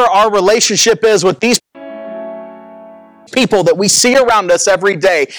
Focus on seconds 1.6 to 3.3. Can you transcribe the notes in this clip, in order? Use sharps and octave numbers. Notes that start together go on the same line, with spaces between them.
C#4 E4
A3 C#4
F#3 A3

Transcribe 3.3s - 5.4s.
people that we see around us every day.